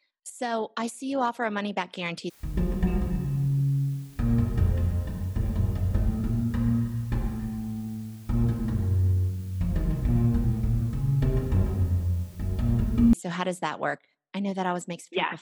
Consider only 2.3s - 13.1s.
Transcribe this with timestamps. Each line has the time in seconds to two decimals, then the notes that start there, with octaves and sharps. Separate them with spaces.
2.43 D#3
2.57 F3
2.72 F#3
2.82 F#3
2.87 F3
3.02 C#3
4.19 A#2
4.38 F#2
4.57 F2
4.77 F2
5.07 F#2
5.36 A2
5.55 F#2
5.75 F2
5.94 A2
6.24 A#2
6.54 A#2
7.12 A2
8.29 A#2
8.48 A2
8.68 F#2
9.61 F3
9.76 D#3
9.90 C3
10.05 A#2
10.34 A2
10.63 A#2
10.93 C#3
11.22 C3
11.37 F2
11.52 F#2
11.66 F2
12.39 F#2
12.59 A#2
12.79 A3
12.98 A#3